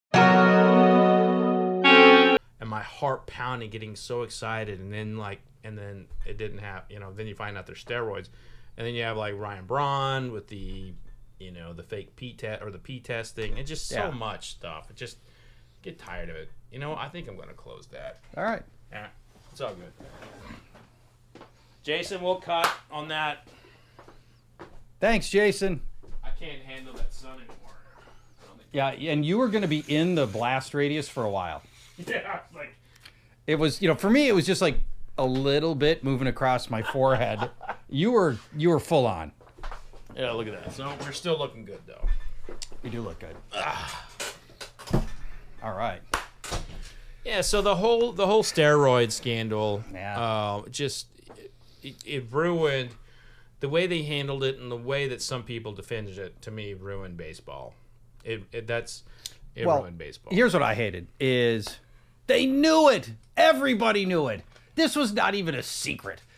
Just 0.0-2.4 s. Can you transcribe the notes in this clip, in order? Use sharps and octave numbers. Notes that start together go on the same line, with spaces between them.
F#3 B3 F#4 A4 A#4 D#5
C4 C#4 A4 G5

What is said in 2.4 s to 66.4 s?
and my heart pounding, getting so excited. And then, like, and then it didn't happen. You know, then you find out they're steroids. And then you have, like, Ryan Braun with the, you know, the fake P test or the P testing. and just so Yeah. much stuff. It just get tired of it. You know, I think I'm going to close that. All right. Yeah, it's all good. Jason, we'll cut on that. Thanks, Jason. I can't handle that sun anymore. Yeah, and you were going to be in the blast radius for a while. Yeah, like It was, you know, for me, it was just like a little bit moving across my forehead. you were, you were full on. yeah, look at that. So we're still looking good though. You do look good. All right. Yeah, so the whole the whole steroid scandal, Yeah. uh, just it, it ruined the way they handled it and the way that some people defended it. To me, ruined baseball. It, it that's it Well, ruined baseball. Here's what I hated: is they knew it. Everybody knew it. This was not even a secret.